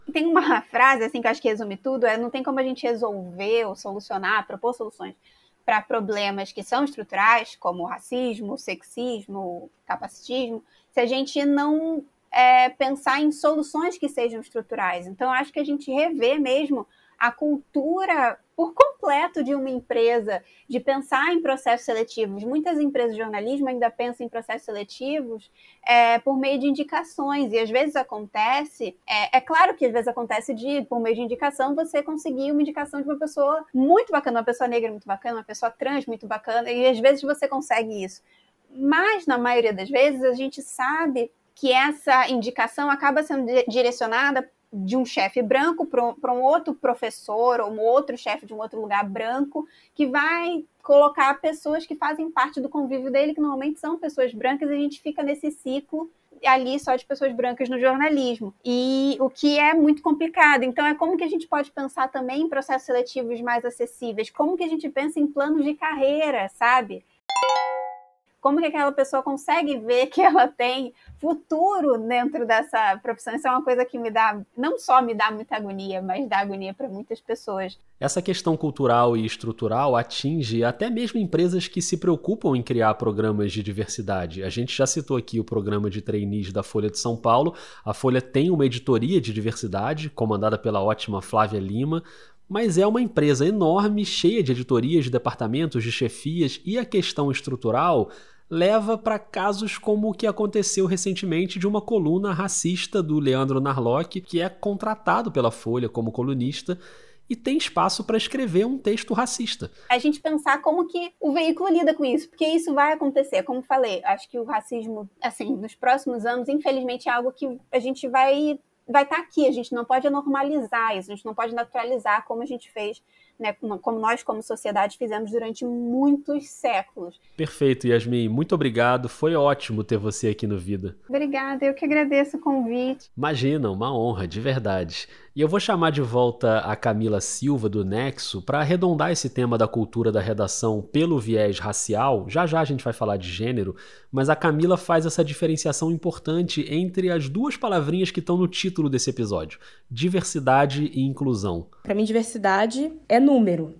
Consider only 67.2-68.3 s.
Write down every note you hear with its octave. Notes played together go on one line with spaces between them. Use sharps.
G5
B5
C5
G#5
F#5